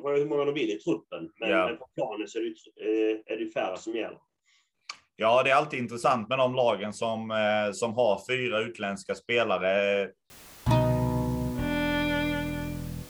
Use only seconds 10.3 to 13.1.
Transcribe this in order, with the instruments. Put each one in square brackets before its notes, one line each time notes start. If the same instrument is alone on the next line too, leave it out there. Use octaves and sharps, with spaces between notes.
[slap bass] C2 D3 F3 [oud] B2 D#4
[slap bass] E1 [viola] D4